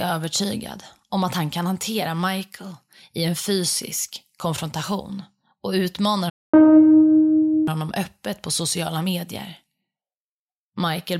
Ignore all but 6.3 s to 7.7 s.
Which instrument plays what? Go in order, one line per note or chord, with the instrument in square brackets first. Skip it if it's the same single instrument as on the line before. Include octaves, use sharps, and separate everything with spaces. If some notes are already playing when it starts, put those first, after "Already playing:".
[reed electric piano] D#4